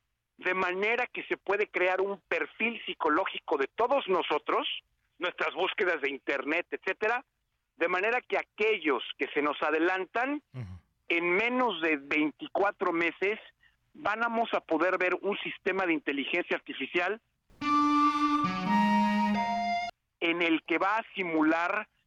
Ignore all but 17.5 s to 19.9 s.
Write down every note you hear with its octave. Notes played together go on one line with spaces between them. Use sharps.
D4 D6
F#3
G#3 A#5
F5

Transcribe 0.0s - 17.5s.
de manera que se puede crear un perfil psicológico de todos nosotros, nuestras búsquedas de internet, etcétera, de manera que aquellos que se nos adelantan en menos de 24 meses vamos a poder ver un sistema de inteligencia artificial